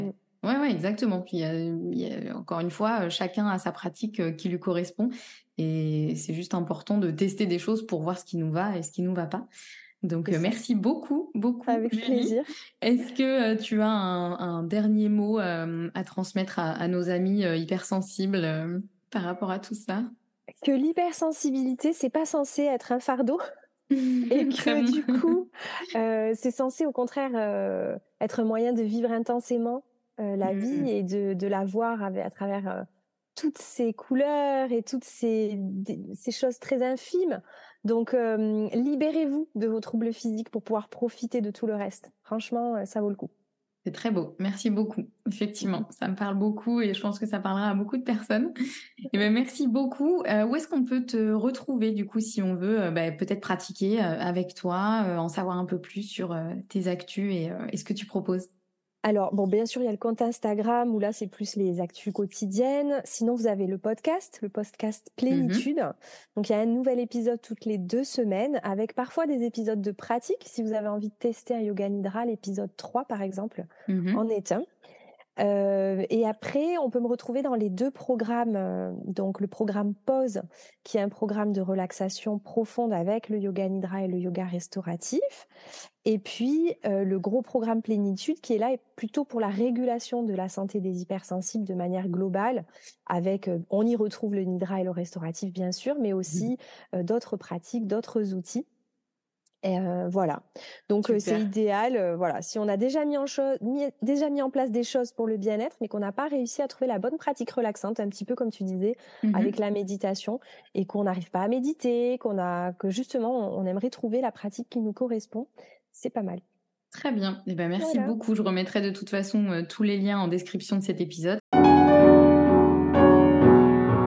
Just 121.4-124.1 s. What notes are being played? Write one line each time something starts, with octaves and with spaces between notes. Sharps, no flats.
E2 D3 F#3 F#5
G#5
F#5
D5
E2 D3 F#3
E2 D3 F#3
E2 D3 F#3 C#5
E2 B2 F#3
B2 F#3